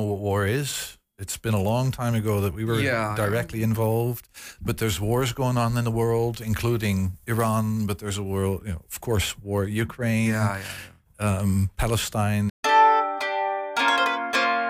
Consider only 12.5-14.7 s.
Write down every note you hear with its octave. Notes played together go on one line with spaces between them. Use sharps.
D4 G4 A4
D4 G4
A#3 C#4 F4 A#4
C#5
C5
B4
A#3 C#4 F4 C5